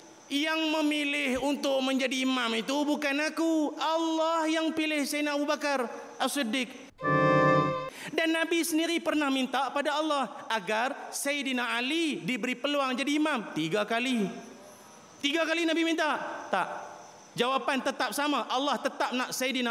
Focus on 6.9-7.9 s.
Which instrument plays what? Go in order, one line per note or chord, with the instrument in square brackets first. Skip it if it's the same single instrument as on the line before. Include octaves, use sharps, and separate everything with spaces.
[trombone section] F#2 D3 D#3 [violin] C5 [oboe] D5